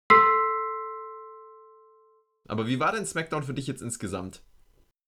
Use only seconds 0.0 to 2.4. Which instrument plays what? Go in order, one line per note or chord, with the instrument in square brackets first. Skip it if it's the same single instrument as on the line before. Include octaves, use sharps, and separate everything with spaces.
[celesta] A4 C6 E6 B6 C7